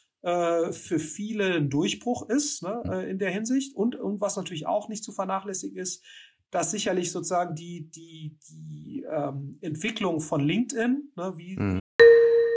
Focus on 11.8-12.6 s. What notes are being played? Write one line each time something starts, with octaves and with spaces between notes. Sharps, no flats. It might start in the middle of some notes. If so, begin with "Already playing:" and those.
A#4